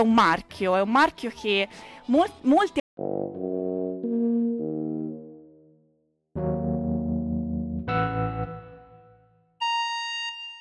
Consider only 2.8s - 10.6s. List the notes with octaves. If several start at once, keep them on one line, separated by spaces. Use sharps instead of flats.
G1
F#2
A#3
D#2
D#2 F#3 A#3
A1 B4 F#5 E6
A#5